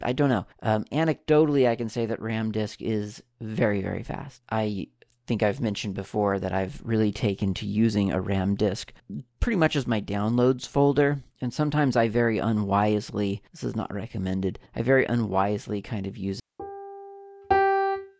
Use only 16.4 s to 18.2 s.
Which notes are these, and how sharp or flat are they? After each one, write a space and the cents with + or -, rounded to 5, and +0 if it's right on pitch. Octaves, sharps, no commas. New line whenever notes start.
G4 +20
G4 -10